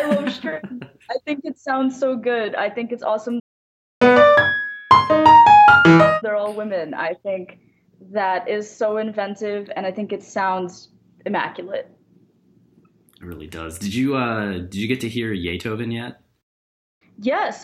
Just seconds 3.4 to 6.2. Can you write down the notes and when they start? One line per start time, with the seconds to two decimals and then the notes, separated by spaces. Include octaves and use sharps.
4.01 B3
4.16 D5
4.37 G#6
4.91 C6
5.10 D#4
5.26 A#5
5.46 G#5
5.68 F6
5.85 E3
6.00 D#5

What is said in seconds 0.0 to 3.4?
love strings. I think it sounds so good. I think it's awesome